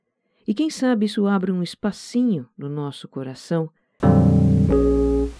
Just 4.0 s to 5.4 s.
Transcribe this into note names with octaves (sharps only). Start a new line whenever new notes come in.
F2 A#2 D3 F#3 G3
A#1 C#4 G#4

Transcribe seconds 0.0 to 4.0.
E quem sabe isso abre um espacinho no nosso coração